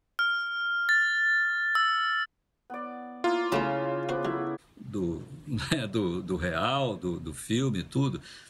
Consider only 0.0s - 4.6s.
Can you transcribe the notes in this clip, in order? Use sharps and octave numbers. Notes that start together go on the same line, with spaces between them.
F6
A6
E6
B3 D5
A#3 E4 F4
C#3 F#3 A3 C#4 E4
B3 F#4 B4 C5 D6
F#3 A3 E4 E5